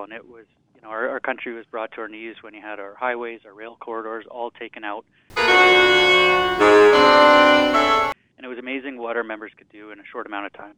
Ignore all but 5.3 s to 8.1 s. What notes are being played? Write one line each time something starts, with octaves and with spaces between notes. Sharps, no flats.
A3 A#3 F4 G#4 A#4 B4
F2 F3 D4 F#4
G#2
B2 C4 D4
D4 G#4 A4 C#5 E5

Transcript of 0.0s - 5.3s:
and it was you know our, our country was brought to our knees when you had our highways, our rail corridors all taken out,